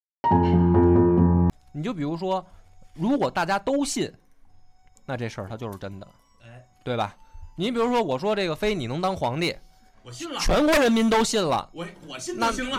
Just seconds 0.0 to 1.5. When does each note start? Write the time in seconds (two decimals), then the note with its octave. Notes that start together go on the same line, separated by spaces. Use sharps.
0.24 A#5
0.31 F2 G#5
0.53 F3
0.74 F2
0.96 F2
1.18 F2